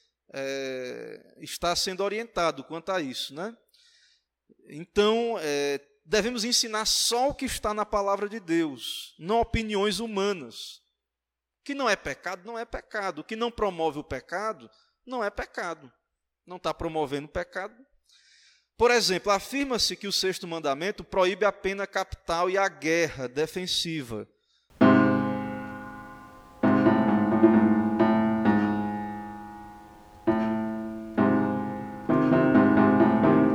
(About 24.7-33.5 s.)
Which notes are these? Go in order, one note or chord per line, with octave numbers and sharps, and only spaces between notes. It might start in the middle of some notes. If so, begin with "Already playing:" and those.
G#2 C3
G#2 C3
A2
G#2
A2
A2
G#2
A2
G#2
A2
G#2 C3
C3 D#3
C3 D#3
G#2 C3
G#2 C3
A2
C3 D#3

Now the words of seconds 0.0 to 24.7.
é, está sendo orientado quanto a isso. Né? Então, é, devemos ensinar só o que está na palavra de Deus, não opiniões humanas. O que não é pecado, não é pecado. O que não promove o pecado, não é pecado. Não está promovendo pecado. Por exemplo, afirma-se que o sexto mandamento proíbe a pena capital e a guerra defensiva.